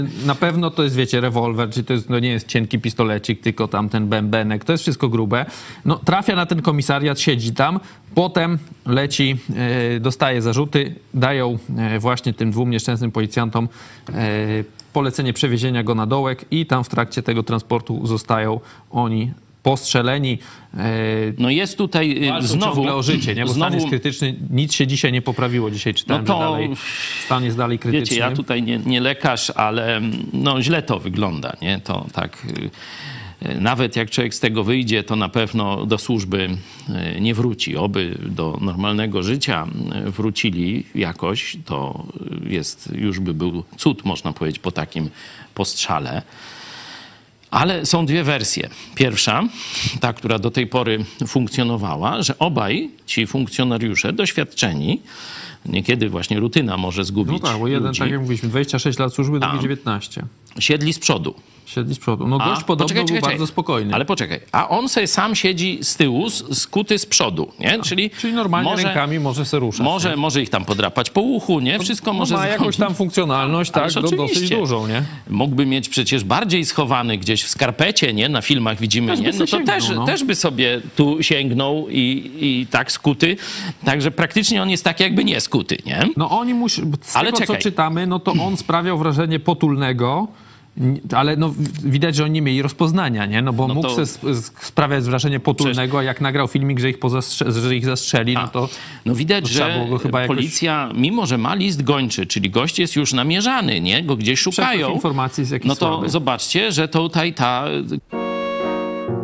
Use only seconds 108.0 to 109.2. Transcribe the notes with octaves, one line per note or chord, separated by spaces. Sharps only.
F#3 A#3 D#4 C#5
F#3 A#3 D#4
A#2 F#3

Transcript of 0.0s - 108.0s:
na pewno to jest, wiecie, rewolwer, czy to jest, no nie jest cienki pistolecik, tylko tam ten bębenek, to jest wszystko grube. No trafia na ten komisariat, siedzi tam, potem leci, y, dostaje zarzuty, dają y, właśnie tym dwóm nieszczęsnym policjantom y, polecenie przewiezienia go na dołek i tam w trakcie tego transportu zostają oni postrzeleni. y, No jest tutaj y, znowu... o życie, nie? Bo stan jest krytyczny. Nic się dzisiaj nie poprawiło. Dzisiaj czytałem, No to- że dalej stan jest dalej krytyczny. Wiecie, ja tutaj nie, nie lekarz, ale mm, no źle to wygląda, nie? To tak... y, Nawet jak człowiek z tego wyjdzie, to na pewno do służby y, nie wróci. Oby do normalnego życia y, wrócili jakoś, to jest, już by był cud, można powiedzieć, po takim postrzale. Ale są dwie wersje. Pierwsza, ta, która do tej pory funkcjonowała, że obaj ci funkcjonariusze doświadczeni, niekiedy właśnie rutyna może zgubić No tak, bo jeden, ludzi, tak jak mówiliśmy, 26 lat służby, drugi A. 19. siedli z przodu. Siedli z przodu. No gość A, podobno poczekaj, czekaj, bardzo spokojny. Ale poczekaj, a on sobie sam siedzi z tyłu, skuty z przodu, nie? Czyli, Czyli normalnie może, rękami może se ruszać. może, nie? może ich tam podrapać po uchu, nie? Wszystko no, może ma jakąś tam funkcjonalność, tak, no, dosyć dużą, nie? Mógłby mieć przecież bardziej schowany gdzieś w skarpecie, nie? Na filmach widzimy, Też nie? No to sięgnął, też, no. też by sobie tu sięgnął i, i tak skuty. Także praktycznie on jest tak jakby nie skuty, nie? No oni musi, z Ale tego co czekaj. czytamy, no to on sprawiał wrażenie potulnego, ale no widać, że oni nie mieli rozpoznania, nie? No bo No mógł to- sprawiać wrażenie potulnego, a jak nagrał filmik, że ich, pozastrze- że ich zastrzeli, no to... No widać, to że chyba jakoś- policja, mimo że ma list gończy, czyli gość jest już namierzany, nie? Go gdzieś szukają. Przepływ informacji jest jakiś No to słaby. zobaczcie, że tutaj ta,